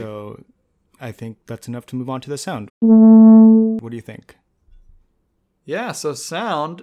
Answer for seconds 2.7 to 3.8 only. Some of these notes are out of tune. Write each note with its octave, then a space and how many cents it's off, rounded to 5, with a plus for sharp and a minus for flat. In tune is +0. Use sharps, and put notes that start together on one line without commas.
A3 +15